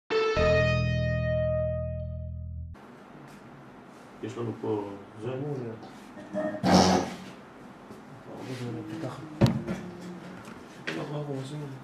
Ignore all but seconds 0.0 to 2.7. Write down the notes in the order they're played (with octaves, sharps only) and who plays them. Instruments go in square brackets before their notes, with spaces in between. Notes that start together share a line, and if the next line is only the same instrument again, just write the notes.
[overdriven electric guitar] A4
[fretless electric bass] E1 [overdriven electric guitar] D#5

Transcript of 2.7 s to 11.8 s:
יש לנו פה, זה, אמור להיות. הרבה זמן לא פתח.